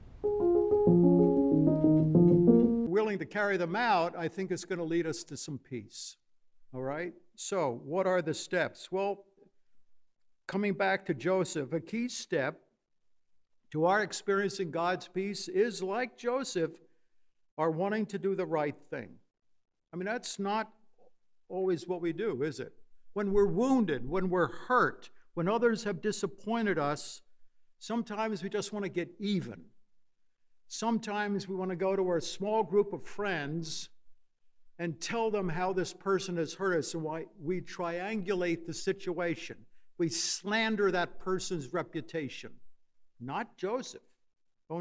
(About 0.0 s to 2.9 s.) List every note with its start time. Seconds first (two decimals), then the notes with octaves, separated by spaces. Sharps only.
0.24 G#4
0.40 F4
0.55 G#4
0.71 G#4
0.87 F3
1.03 C#4
1.19 G#4
1.36 C#4
1.51 D#3
1.67 D#4
1.84 D#3
2.00 D#3
2.15 F3
2.31 F3
2.47 A#3
2.63 A#3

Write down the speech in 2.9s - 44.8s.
willing to carry them out, I think it's going to lead us to some peace. All right? So, what are the steps? Well, coming back to Joseph, a key step to our experiencing God's peace is like Joseph, our wanting to do the right thing. I mean, that's not always what we do, is it? When we're wounded, when we're hurt, when others have disappointed us, sometimes we just want to get even. Sometimes we want to go to our small group of friends and tell them how this person has hurt us and why we triangulate the situation. We slander that person's reputation. Not Joseph. Oh